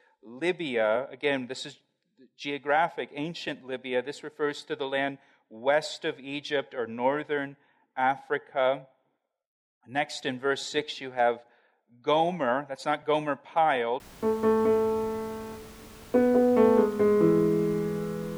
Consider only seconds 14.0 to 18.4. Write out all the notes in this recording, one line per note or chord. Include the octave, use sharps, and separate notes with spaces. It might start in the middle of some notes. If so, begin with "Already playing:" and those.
A3
A3
A3
B3
B3
A3
G#3
G#3
E3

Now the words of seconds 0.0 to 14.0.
Libya. Again, this is geographic, ancient Libya. This refers to the land west of Egypt or northern Africa. Next, in verse 6, you have Gomer. That's not Gomer Pyle.